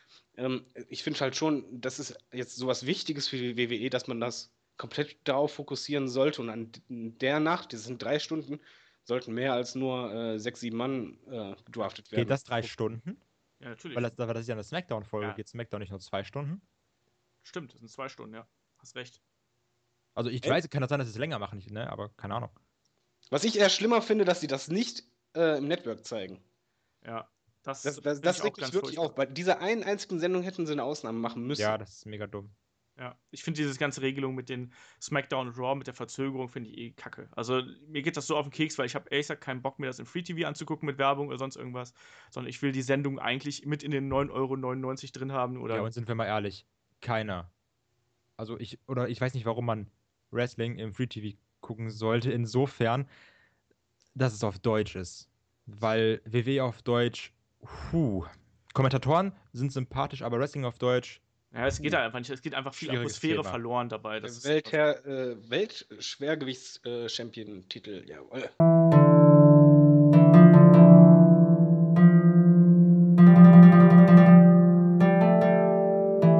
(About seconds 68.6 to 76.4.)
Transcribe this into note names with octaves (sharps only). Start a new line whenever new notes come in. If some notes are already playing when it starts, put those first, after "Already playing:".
Already playing: E3
D3
E3
F3
D3
E3
F3
F3
G3
F3
G3
F3
G3
F3
G3
F3
G3
F3
G3
F3
G3
A3
G3
E3